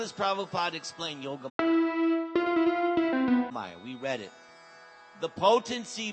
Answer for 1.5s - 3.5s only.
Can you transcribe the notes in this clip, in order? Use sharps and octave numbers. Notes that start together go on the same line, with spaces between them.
E4
F4
F4
E4
F4
E4
C4
B3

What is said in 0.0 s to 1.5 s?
does Prabhupada explain Yoga